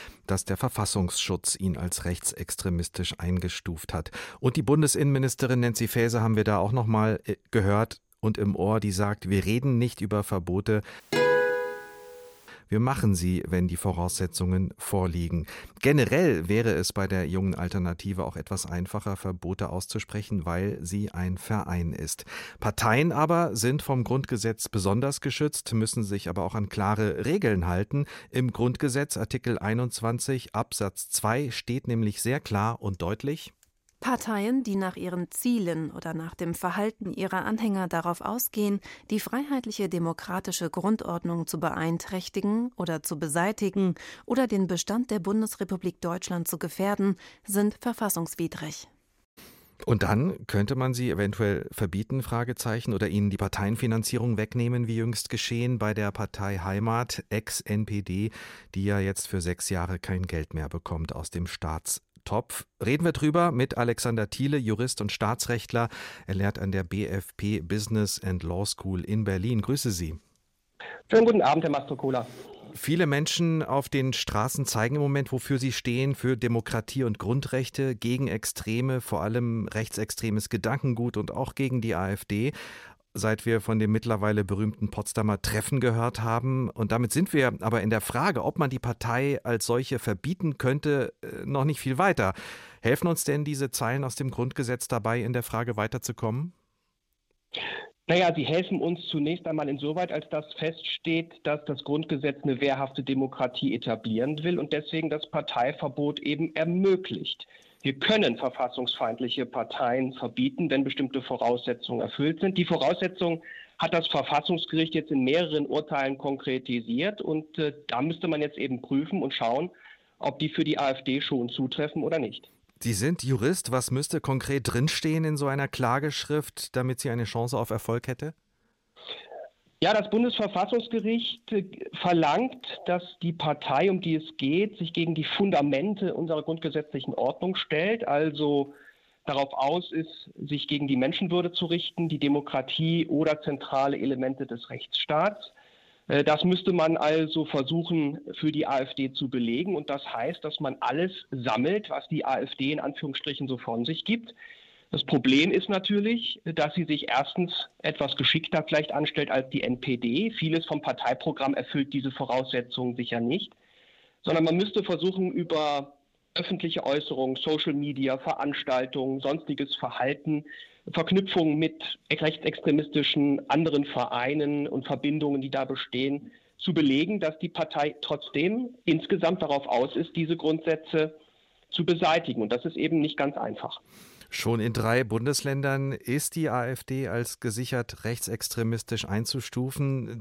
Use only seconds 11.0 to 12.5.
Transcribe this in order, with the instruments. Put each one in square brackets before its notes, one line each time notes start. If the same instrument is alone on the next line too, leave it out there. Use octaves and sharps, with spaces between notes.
[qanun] G#4 B4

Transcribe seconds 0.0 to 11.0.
dass der Verfassungsschutz ihn als rechtsextremistisch eingestuft hat. Und die Bundesinnenministerin Nancy Faeser haben wir da auch nochmal äh, gehört, und im Ohr, die sagt, wir reden nicht über Verbote,